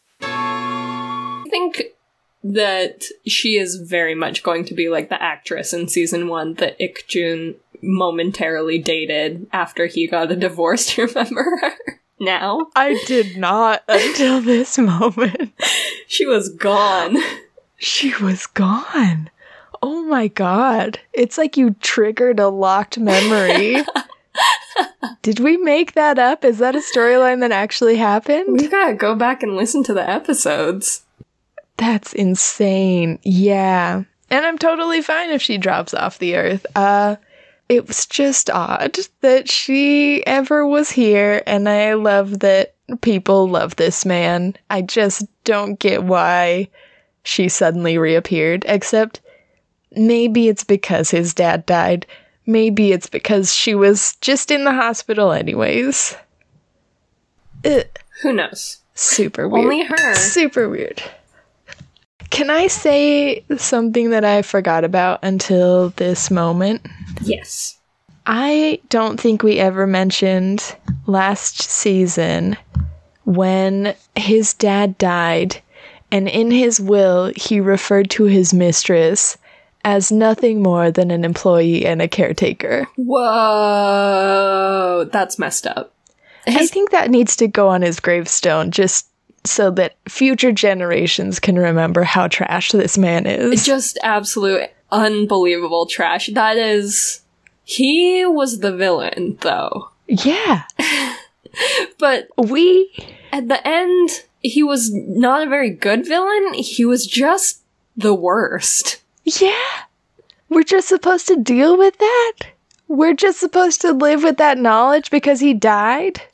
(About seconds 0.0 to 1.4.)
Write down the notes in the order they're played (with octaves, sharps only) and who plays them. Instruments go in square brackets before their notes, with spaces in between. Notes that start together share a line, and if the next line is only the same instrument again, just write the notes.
[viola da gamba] B2 F4 [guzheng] A4 C#5 [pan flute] C#6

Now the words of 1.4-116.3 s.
think that she is very much going to be like the actress in season one that Ik Jun momentarily dated after he got a divorce. Do you remember her? Now I did not until this moment. she was gone. She was gone. Oh my god. It's like you triggered a locked memory. Did we make that up? Is that a storyline that actually happened? We gotta go back and listen to the episodes. That's insane. Yeah. And I'm totally fine if she drops off the earth. Uh it was just odd that she ever was here and I love that people love this man. I just don't get why she suddenly reappeared except maybe it's because his dad died. Maybe it's because she was just in the hospital anyways. Ugh, Who knows? super weird. Only her. Super weird. Can I say something that I forgot about until this moment? Yes. I don't think we ever mentioned last season when his dad died, and in his will, he referred to his mistress as nothing more than an employee and a caretaker. Whoa, that's messed up. I think that needs to go on his gravestone just so that future generations can remember how trash this man is. It's just absolute unbelievable trash. That is. He was the villain, though. yeah. But We at the end, he was not a very good villain. He was just the worst. Yeah. We're just supposed to deal with that? We're just supposed to live with that knowledge because he died?